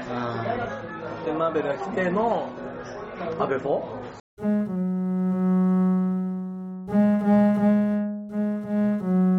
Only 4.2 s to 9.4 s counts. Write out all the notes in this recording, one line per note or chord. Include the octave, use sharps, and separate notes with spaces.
G#3
F#3
G#3
G#3
G#3
G#3
G#3
F#3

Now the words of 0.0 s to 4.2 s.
キャプテンマーベルが来ての、安倍法